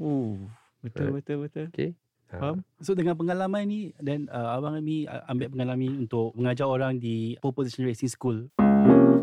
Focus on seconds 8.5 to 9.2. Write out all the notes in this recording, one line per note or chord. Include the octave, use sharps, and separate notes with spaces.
C#2
C3 F3 A#3 C#4